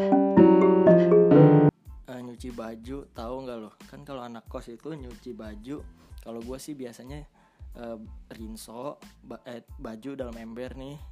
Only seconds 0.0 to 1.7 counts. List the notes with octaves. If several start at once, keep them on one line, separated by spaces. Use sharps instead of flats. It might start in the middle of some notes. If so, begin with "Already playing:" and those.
Already playing: G3
C#4
F#3 E4
G4
F3 D#5
G#4
D3
D#3 B4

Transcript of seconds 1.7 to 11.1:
uh, nyuci baju tahu nggak loh kan kalau anak kos itu nyuci baju kalau gue sih biasanya uh, rinso ba eh, baju dalam ember nih